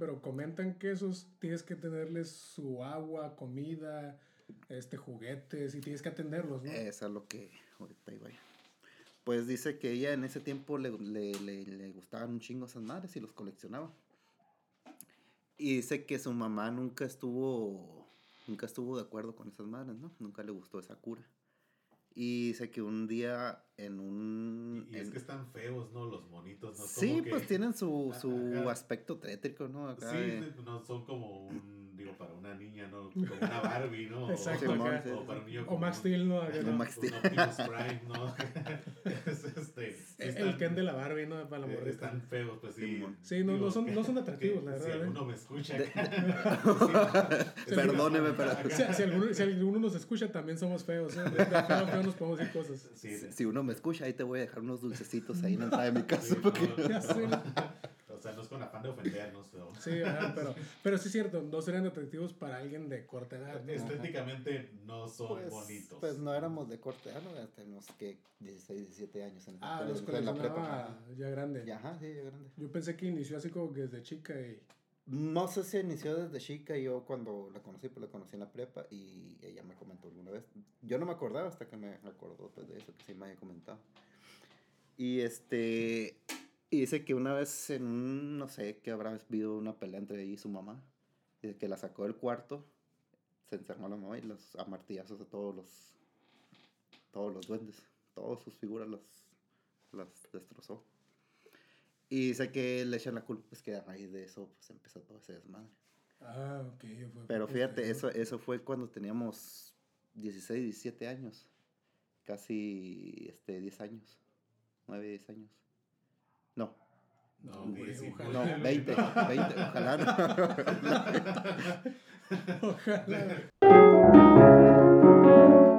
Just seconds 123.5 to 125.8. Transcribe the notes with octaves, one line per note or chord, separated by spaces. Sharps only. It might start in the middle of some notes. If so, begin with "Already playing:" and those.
G4
F#3 G#4
E4
C#2
D#4
C#3 E4
E4
C#3
F4
F#3 D#4
C#4
A3 D4
C#4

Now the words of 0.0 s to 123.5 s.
pero comentan que esos tienes que tenerles su agua, comida, este, juguetes y tienes que atenderlos, ¿no? Es a lo que ahorita iba yo. Pues dice que ella en ese tiempo le, le, le, le gustaban un chingo esas madres y los coleccionaba. Y dice que su mamá nunca estuvo, nunca estuvo de acuerdo con esas madres, ¿no? Nunca le gustó esa cura. Y dice que un día en un... Y, y es que están feos, ¿no? Los monitos, ¿no? sí, Como que- pues tienen su, su Ajá. aspecto tétrico, ¿no? Acá Sí, de- no son como un, digo, para una niña, ¿no? Como una Barbie, ¿no? Exacto, o, acá. o para un niño O como Max un- Steel, ¿no? Acá, ¿no? Como Max Steel. Optimus Prime, ¿no? es este, sí El están- Ken de la Barbie, ¿no? Para la eh, morrita. Están feos, pues sí. Sí, no- no son- no son atractivos, la verdad, Si ¿eh? alguno me escucha. Perdóneme, pero- Si, si alguno, si alguno nos escucha, también somos feos, ¿eh? De, de feo nos podemos decir cosas. Sí, Si, si uno me escucha, ahí te voy a dejar unos dulcecitos ahí en la entrada de mi sí, casa. no, porque- Ya sé. O sea, no es con afán de ofendernos, pero Sí, ajá, pero, pero sí es cierto, no serían atractivos para alguien de corta edad. ¿no? estéticamente no son Pues, bonitos. pues no éramos de corte, ah, no, tenemos que 16, 17 años en Ah, los en coleccionaba ya grande. Ya, ajá, sí, ya grande. Yo pensé que inició así como que desde chica y... No sé si inició desde chica, yo cuando la conocí, pues la conocí en la prepa y ella me comentó alguna vez. Yo no me acordaba hasta que me acordó pues, de eso, que sí me había comentado. Y este, y dice que una vez en un, no sé, que habrá habido una pelea entre ella y su mamá, y que la sacó del cuarto, se encerró la mamá y los a martillazos a todos los, todos los duendes, todas sus figuras las, las destrozó. Y dice que le echan la culpa, pues que a raíz de eso pues empezó todo ese desmadre. Ah, ok. fue- Pero fíjate, eso, eso fue cuando teníamos 16, 17 años. Casi este, 10 años. 9, 10 años. No, No, No, güey, 19. ojalá. No, 20, 20, ojalá no. Ojalá.